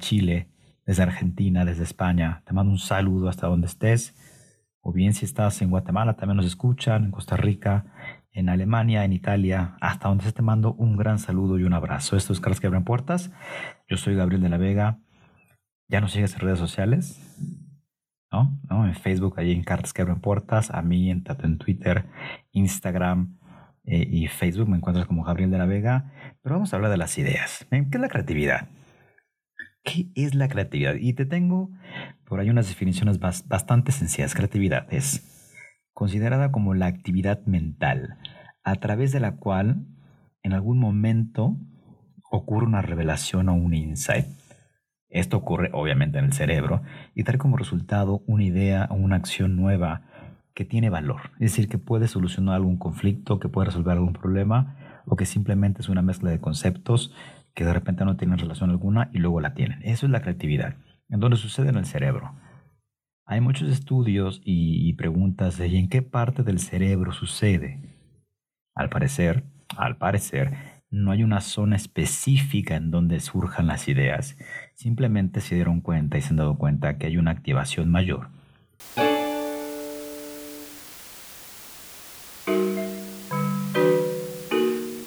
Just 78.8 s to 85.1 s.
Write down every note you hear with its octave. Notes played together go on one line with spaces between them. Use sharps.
D4 A4 C#5 D5 F#5 G#5
G3 D#4 F#4 A4 A#4 E5
E5
D3 G3
E3 D4 F#4 B4 D5 C6
A#3 D#4 F#4 A4 A#4